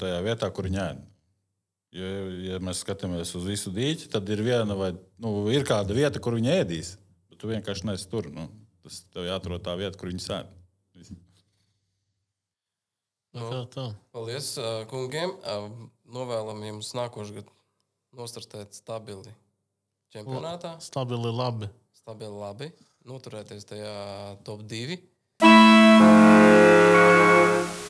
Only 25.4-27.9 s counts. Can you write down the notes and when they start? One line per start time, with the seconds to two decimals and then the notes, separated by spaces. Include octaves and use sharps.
25.42 A3 E4 E5
26.00 G#2 F3
26.94 C#6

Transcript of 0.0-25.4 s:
tajā vietā, kur viņa ēd. Ja, ja mēs skatāmies uz visu dīķi, tad ir viena vai nu, ir kāda vieta, kur viņi ēdīs. Tu vienkārši neesi tur. Nu, tas tev jāatrod tā vieta, kur viņi sēž. Kā tā? Paldies uh, kungiem. Novēlam jums nākošais gads nostartēt stabili čempionātā. Stabili labi. Stabili labi. Noturēties tajā top 2.